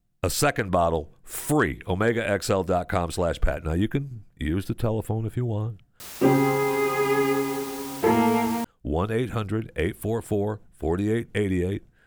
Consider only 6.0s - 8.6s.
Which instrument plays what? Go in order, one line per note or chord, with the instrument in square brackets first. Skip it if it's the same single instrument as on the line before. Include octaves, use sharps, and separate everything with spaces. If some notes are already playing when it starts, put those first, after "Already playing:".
[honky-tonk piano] C#3 C4 G4 [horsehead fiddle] G#4
[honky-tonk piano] A2 A4 [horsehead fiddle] A#3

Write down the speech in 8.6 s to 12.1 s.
1-800-844-4888.